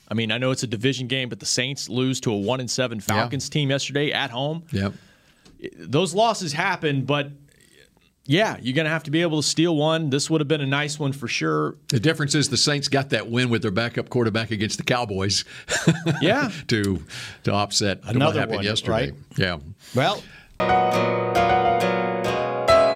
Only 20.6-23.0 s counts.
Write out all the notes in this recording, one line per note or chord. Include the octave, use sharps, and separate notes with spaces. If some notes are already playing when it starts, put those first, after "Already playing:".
Already playing: A#2 F#3 B3 D#5
F#5
A#2 F#3 B3
A#2 F#3 B3 F5
F#5
F5
A#2 F#3 B3
B2 G#3 C#4
B2 G#3 C#4 E5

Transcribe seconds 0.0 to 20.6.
I mean, I know it's a division game, but the Saints lose to a one and seven Falcons team yesterday at home. Yep. Those losses happen, but yeah, you're going to have to be able to steal one. This would have been a nice one for sure. The difference is the Saints got that win with their backup quarterback against the Cowboys. Yeah. to to offset what Another happened one, yesterday. right? Yeah. Well,